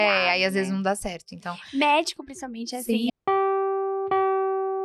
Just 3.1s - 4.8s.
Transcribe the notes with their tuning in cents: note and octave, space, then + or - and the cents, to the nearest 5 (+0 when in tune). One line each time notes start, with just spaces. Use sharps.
G4 -15
G4 -35